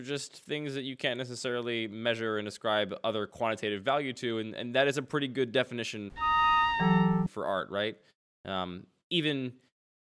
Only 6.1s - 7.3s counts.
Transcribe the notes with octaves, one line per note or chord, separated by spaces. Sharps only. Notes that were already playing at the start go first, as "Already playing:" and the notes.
A#5 D#6
E3 F#3 G4 A4